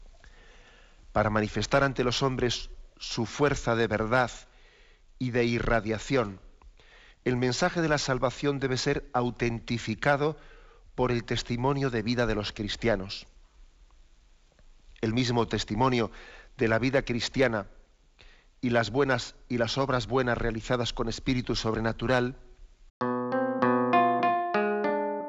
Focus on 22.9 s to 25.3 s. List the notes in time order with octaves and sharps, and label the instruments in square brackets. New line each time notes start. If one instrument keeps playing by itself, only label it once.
[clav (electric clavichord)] B2
C4
B2
F4
F4
G#3
D4